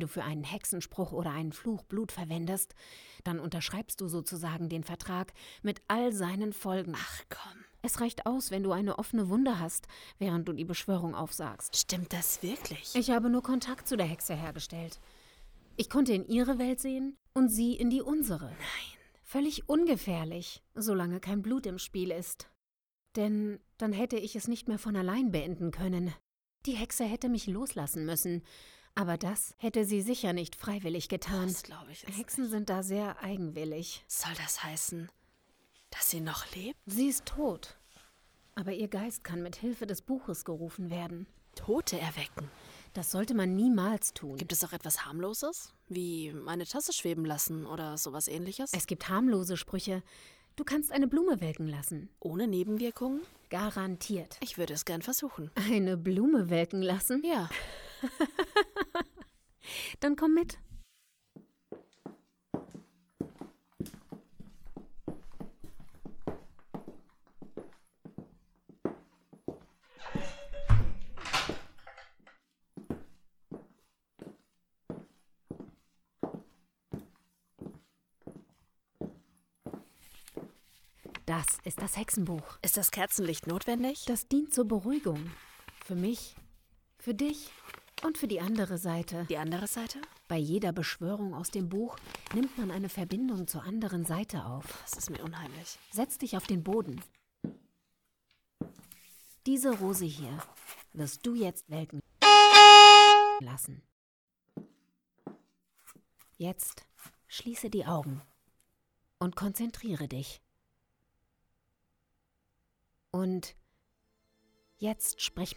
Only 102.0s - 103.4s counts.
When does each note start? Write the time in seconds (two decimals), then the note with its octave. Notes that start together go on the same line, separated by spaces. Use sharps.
102.22 G#4
102.52 G#4